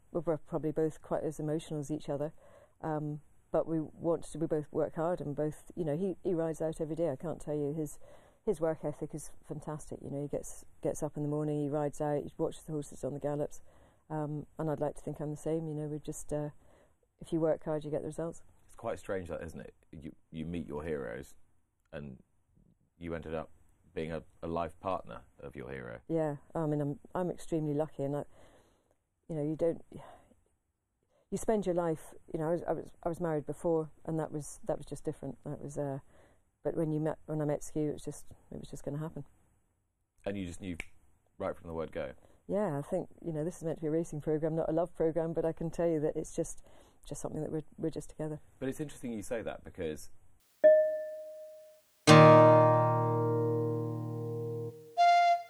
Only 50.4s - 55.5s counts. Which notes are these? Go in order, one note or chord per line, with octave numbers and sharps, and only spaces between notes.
D#5
A#2 D#3
F5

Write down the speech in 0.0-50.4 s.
we're probably both quite as emotional as each other. Um, but we want to we both work hard and both you know he, he rides out every day. I can't tell you his his work ethic is fantastic. You know he gets gets up in the morning, he rides out, he watches the horses on the gallops, um, and I'd like to think I'm the same. You know we're just uh, if you work hard, you get the results. It's quite strange, that isn't it? You you meet your heroes, and you ended up being a, a life partner of your hero. Yeah, I mean, I'm I'm extremely lucky, and I, you know, you don't, you spend your life. You know, I was I was I was married before, and that was that was just different. That was, uh, but when you met when I met Scu, it was just it was just going to happen. And you just knew right from the word go. Yeah, I think you know this is meant to be a racing program, not a love program, but I can tell you that it's just just something that we're we're just together. But it's interesting you say that because